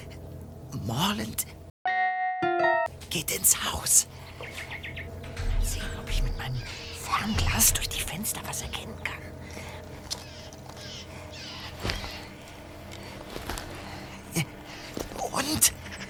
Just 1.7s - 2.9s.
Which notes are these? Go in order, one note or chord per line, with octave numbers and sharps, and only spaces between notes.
F#5 A#6 C7
F4
E5 A#5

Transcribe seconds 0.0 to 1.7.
Morland